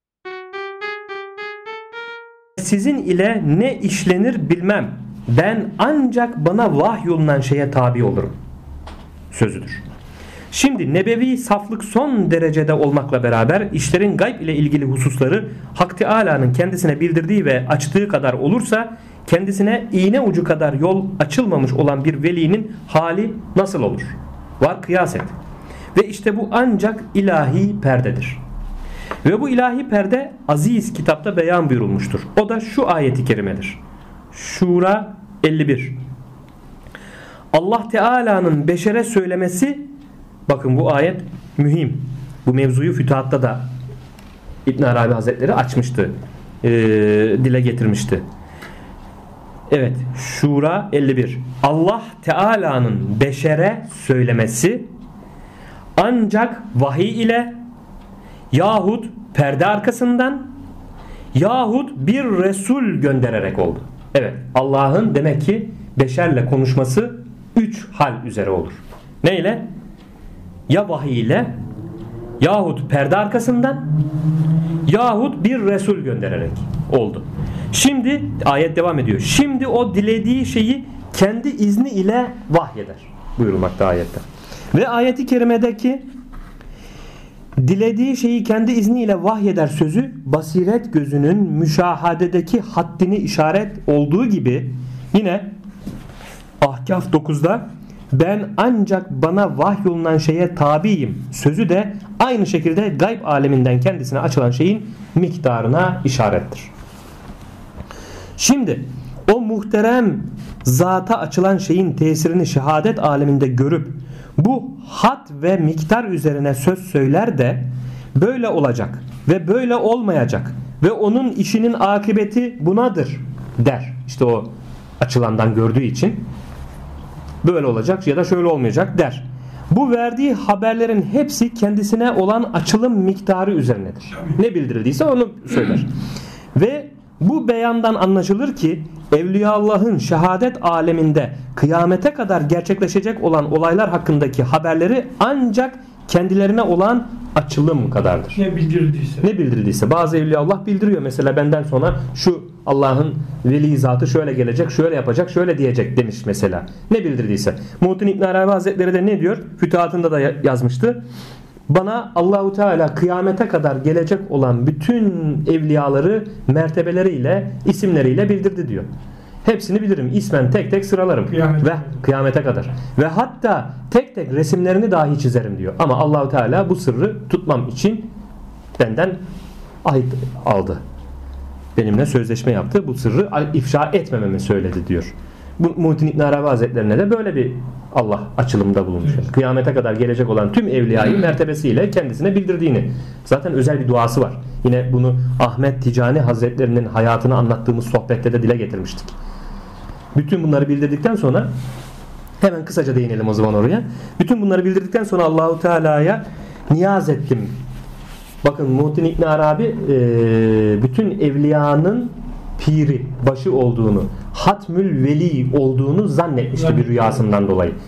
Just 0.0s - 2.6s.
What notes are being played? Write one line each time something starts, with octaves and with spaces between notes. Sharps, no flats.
F#4
G4
G#4
G4
G#4
A4
A#4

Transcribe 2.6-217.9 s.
sizin ile ne işlenir bilmem. Ben ancak bana vahyolunan şeye tabi olurum. Sözüdür. Şimdi nebevi saflık son derecede olmakla beraber işlerin gayb ile ilgili hususları Hak Teala'nın kendisine bildirdiği ve açtığı kadar olursa kendisine iğne ucu kadar yol açılmamış olan bir velinin hali nasıl olur? Var kıyas et. Ve işte bu ancak ilahi perdedir. Ve bu ilahi perde aziz kitapta beyan buyurulmuştur. O da şu ayeti kerimedir. Şura 51. Allah Teala'nın beşere söylemesi bakın bu ayet mühim. Bu mevzuyu fütuhatta da İbn Arabi Hazretleri açmıştı. Ee, dile getirmişti. Evet Şura 51 Allah Teala'nın beşere söylemesi ancak vahiy ile yahut perde arkasından yahut bir Resul göndererek oldu. Evet Allah'ın demek ki beşerle konuşması üç hal üzere olur. Neyle? Ya vahiy ile yahut perde arkasından yahut bir Resul göndererek oldu. Şimdi ayet devam ediyor. Şimdi o dilediği şeyi kendi izni ile vahyeder. Buyurulmakta ayette. Ve ayeti kerimedeki dilediği şeyi kendi izniyle vahyeder sözü basiret gözünün müşahadedeki haddini işaret olduğu gibi yine Ahkaf 9'da ben ancak bana vahyolunan şeye tabiyim sözü de aynı şekilde gayb aleminden kendisine açılan şeyin miktarına işarettir. Şimdi o muhterem zata açılan şeyin tesirini şehadet aleminde görüp bu hat ve miktar üzerine söz söyler de böyle olacak ve böyle olmayacak ve onun işinin akıbeti bunadır der. İşte o açılandan gördüğü için böyle olacak ya da şöyle olmayacak der. Bu verdiği haberlerin hepsi kendisine olan açılım miktarı üzerinedir. Ne bildirildiyse onu söyler. Ve bu beyandan anlaşılır ki Evliya Allah'ın şehadet aleminde kıyamete kadar gerçekleşecek olan olaylar hakkındaki haberleri ancak kendilerine olan açılım kadardır. Ne bildirildiyse. Ne bildirildiyse bazı Evliya Allah bildiriyor mesela benden sonra şu Allah'ın veli zatı şöyle gelecek, şöyle yapacak, şöyle diyecek demiş mesela. Ne bildirdiyse. Muhittin İbn Arabi Hazretleri de ne diyor? Fütuhatında da yazmıştı. Bana Allahu Teala kıyamete kadar gelecek olan bütün evliyaları mertebeleriyle, isimleriyle bildirdi diyor. Hepsini bilirim. İsmen tek tek sıralarım. Kıyamete Ve kıyamete kadar. Ve hatta tek tek resimlerini dahi çizerim diyor. Ama Allahu Teala bu sırrı tutmam için benden ahit aldı. Benimle sözleşme yaptı. Bu sırrı ifşa etmememi söyledi diyor. Bu Muhittin İbn Arabi Hazretlerine de böyle bir Allah açılımda bulunmuş. Evet. Kıyamete kadar gelecek olan tüm evliyayı mertebesiyle kendisine bildirdiğini. Zaten özel bir duası var. Yine bunu Ahmet Ticani Hazretlerinin hayatını anlattığımız sohbette de dile getirmiştik. Bütün bunları bildirdikten sonra hemen kısaca değinelim o zaman oraya. Bütün bunları bildirdikten sonra Allahu Teala'ya niyaz ettim. Bakın Muhittin İbn Arabi e, bütün evliyanın piri, başı olduğunu, Hatmül Veli olduğunu zannetmişti bir rüyasından dolayı.